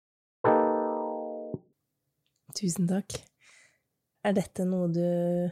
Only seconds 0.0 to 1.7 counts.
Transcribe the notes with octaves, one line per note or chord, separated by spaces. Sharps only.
A#3 D#4 G4 A4 B4